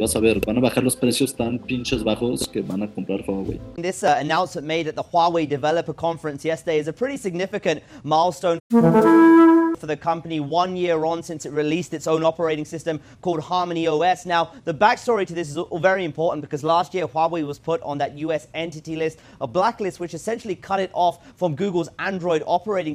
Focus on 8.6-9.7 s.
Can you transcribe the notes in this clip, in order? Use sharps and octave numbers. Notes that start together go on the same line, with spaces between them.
A#3
E3
A3
E4